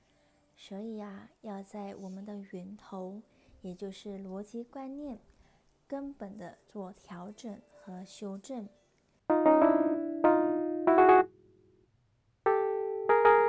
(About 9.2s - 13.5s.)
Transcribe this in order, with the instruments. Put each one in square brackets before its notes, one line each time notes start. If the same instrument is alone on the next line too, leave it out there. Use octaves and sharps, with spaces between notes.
[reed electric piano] D#4 F4
C#4 D#4
D4 E4
D#4 F4
E4 F#4
F#4 G#4
F#4 G#4
G4 A4
G#4 A#4
G#4 A#4